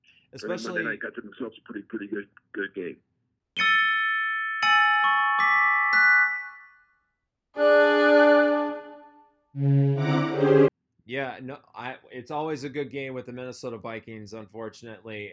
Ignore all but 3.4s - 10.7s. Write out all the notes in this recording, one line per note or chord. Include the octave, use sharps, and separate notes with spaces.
E6 A6 C#7 D#7 G7
G#5 E6 A6 C#7 D#7 F#7
C#6
D6 B6
F#6 B6
D4 G#4 D5 F#6
C#3
D3 C4 E4 F#5 A#5 D6
D3 C#4 G4 G#4 C5